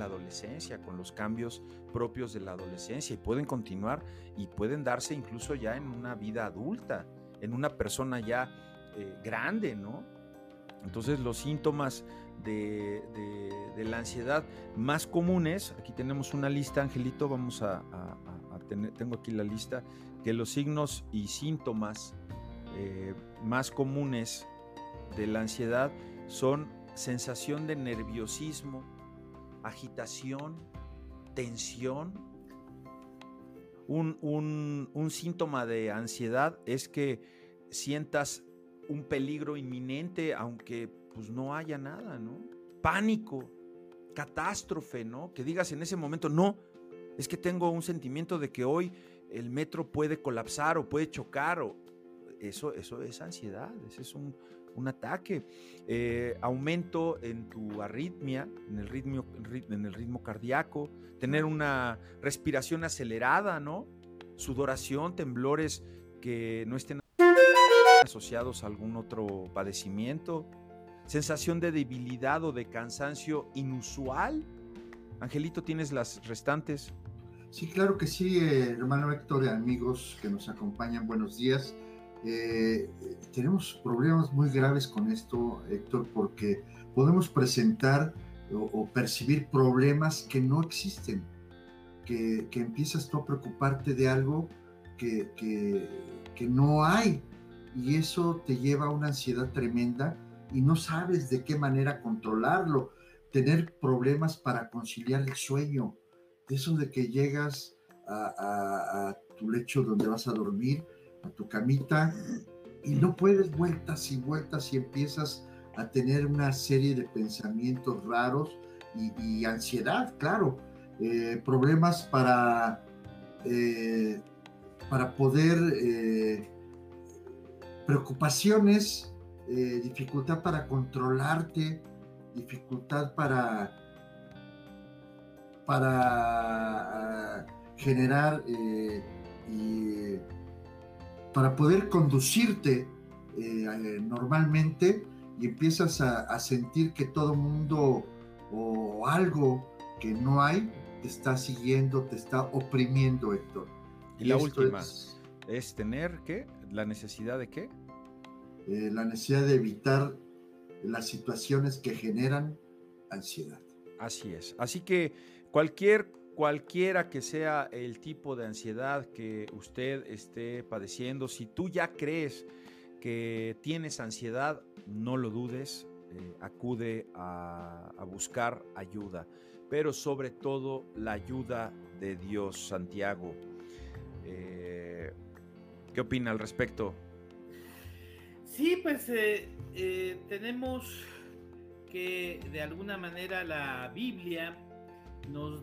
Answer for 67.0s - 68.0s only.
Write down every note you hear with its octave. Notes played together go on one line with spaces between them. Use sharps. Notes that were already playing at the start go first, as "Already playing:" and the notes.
F4
C5
B5
A#4
F#5